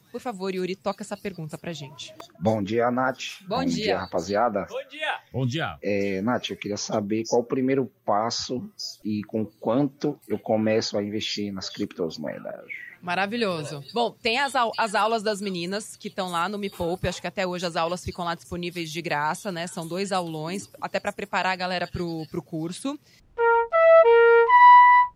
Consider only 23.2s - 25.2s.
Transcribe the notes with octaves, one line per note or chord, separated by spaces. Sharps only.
A#4
E5
A#4
B5